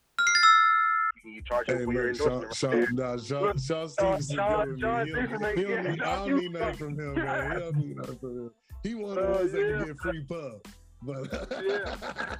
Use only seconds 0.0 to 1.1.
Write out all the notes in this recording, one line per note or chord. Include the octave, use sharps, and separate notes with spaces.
F6
C7
A6
E6